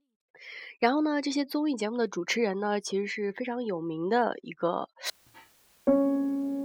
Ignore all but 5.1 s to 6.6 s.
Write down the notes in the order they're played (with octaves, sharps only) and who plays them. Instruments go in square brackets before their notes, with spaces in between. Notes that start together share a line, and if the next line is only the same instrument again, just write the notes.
[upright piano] C#4 C#5